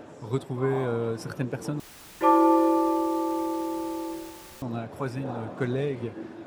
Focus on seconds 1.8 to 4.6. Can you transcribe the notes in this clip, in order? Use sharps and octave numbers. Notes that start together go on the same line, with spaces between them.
E4 F#4 C5 D5 A5 D6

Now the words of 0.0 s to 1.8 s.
retrouver euh, certaines personnes.